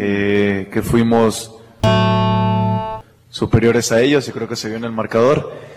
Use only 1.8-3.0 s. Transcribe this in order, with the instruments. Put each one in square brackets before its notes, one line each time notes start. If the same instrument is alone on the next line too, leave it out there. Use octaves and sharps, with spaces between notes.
[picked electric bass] A2 F#3 [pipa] A3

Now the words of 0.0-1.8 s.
Que, que fuimos